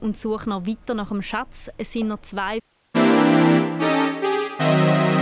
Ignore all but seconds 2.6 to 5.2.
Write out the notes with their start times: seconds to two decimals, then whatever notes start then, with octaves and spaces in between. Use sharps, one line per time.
2.94 E3 A#3 C4 D4 E4 G4
3.79 C#4 D#4 G4 A4 D#5
4.22 G4 G#4
4.59 D#3 F#3 C4 D#5 E5